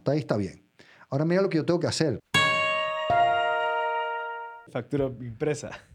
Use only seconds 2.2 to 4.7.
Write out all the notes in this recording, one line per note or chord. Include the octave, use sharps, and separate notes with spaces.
C#5 D#5 A#5
A#4 F5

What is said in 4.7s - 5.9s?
Factura impresa.